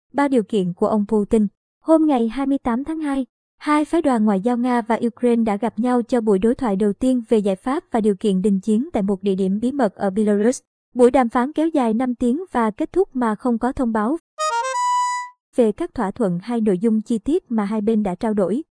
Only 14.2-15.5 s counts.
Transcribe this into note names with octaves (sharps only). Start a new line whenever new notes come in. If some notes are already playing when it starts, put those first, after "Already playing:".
D#5
A#4
C5
B5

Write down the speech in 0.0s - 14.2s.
Ba điều kiện của ông Putin. Hôm ngày 28 tháng 2, hai phái đoàn ngoại giao Nga và Ukraine đã gặp nhau cho buổi đối thoại đầu tiên về giải pháp và điều kiện đình chiến tại một địa điểm bí mật ở Belarus. Buổi đàm phán kéo dài 5 tiếng và kết thúc mà không có thông báo